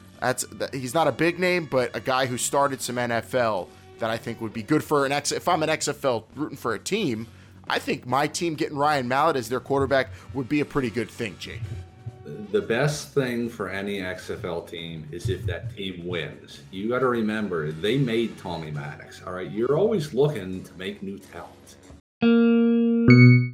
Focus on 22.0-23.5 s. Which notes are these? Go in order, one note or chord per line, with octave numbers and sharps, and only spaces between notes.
A#3
B2 C#7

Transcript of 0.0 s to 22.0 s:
that's he's not a big name, but a guy who started some NFL that I think would be good for an X. If I'm an XFL rooting for a team, I think my team getting Ryan Mallett as their quarterback would be a pretty good thing, Jake. the best thing for any XFL team is if that team wins. You got to remember they made Tommy Maddox. All right, you're always looking to make new talent,